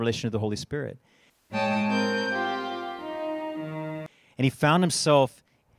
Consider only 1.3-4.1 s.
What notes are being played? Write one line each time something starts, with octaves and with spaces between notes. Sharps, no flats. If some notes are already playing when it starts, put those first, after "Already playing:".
A2 G#3 C#5 G5 A5 D#6
C4 A#4 G6
F4 G4
D#4
D#3